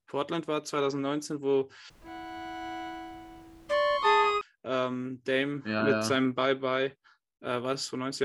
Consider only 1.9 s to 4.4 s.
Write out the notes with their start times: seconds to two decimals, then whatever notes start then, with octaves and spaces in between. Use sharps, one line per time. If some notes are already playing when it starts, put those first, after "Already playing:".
2.02 E4 F#5
3.69 D5 C6 C#6
4.04 G#4 A5 D#6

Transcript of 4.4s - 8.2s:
ähm, Dame Ja, mit ja. seinem Bye-Bye, äh, war es 2019?